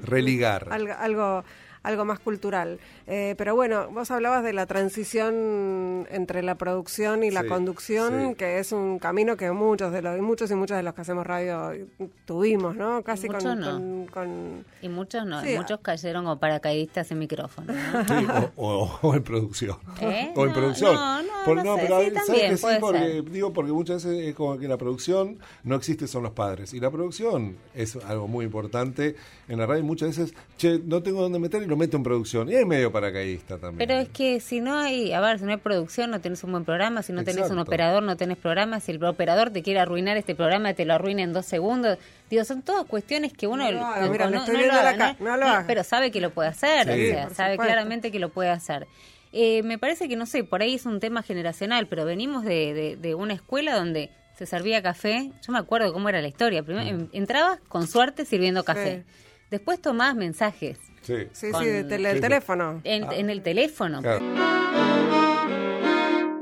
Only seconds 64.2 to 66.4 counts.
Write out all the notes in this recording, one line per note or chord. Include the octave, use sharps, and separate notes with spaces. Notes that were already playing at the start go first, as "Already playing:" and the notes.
Already playing: F#3 B3 D4
E4 F#4
D#3 G#3 B3 D4 E4
D#4
G3 A#3 C#4
D#4 F4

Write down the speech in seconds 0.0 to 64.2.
Religar. Algo, algo, algo más cultural. Eh, pero bueno, vos hablabas de la transición entre la producción y la Sí, conducción, sí. que es un camino que muchos de los, y muchos y muchas de los que hacemos radio tuvimos, ¿no? Casi con, muchos no. con, con- Y muchos no, Sí, y muchos cayeron como paracaidistas en micrófono. ¿no? Sí, o, o- o en producción. ¿Eh? O en No, producción. no, no, Por- no sé, pero sí, ¿sabes también que sí? puede Porque, ser. digo, porque muchas veces es como que la producción no existe, son los padres. Y la producción es algo muy importante en la radio. y Muchas veces, che, no tengo dónde meter y lo meto en producción. Y es medio paracaidista también. Pero es que si no hay, a ver, si no hay producción, no tenés un buen programa, si no tenés un Exacto. operador, no tenés programa, si el operador te quiere arruinar este programa, te lo arruina en dos segundos. Digo, son todas cuestiones que uno... No lo haga, mira, le no- estoy no viendo lo la haga, ca- no lo haga. Pero sabe que lo puede hacer, Sí, o sea, sabe supuesto. claramente que lo puede hacer. Eh, me parece que, no sé, por ahí es un tema generacional, pero venimos de, de- de una escuela donde se servía café. Yo me acuerdo cómo era la historia. Primero, Mm. en- entrabas con suerte sirviendo café. Después tomabas mensajes. Sí, sí, Con- sí, de tele- el teléfono. En, en el teléfono, Claro.